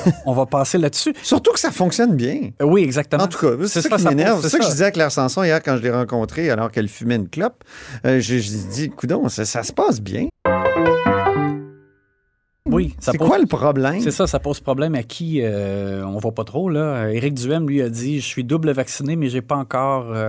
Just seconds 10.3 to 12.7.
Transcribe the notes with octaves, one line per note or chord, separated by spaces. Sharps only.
F#2 C5
C5
E3
B4
G2 B4
G4
D3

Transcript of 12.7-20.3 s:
Oui, ça C'est quoi le problème? C'est ça, ça pose problème à qui euh, on voit pas trop. Là. Éric Duhem, lui, a dit Je suis double vacciné, mais j'ai pas encore.